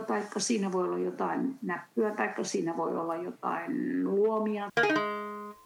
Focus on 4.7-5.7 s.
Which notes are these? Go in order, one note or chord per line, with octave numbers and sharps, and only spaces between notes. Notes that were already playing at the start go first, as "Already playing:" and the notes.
A#3
G#4
D#4
G#3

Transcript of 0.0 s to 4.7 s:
tai siinä voi olla jotain näppyä, tai siinä voi olla jotain luomia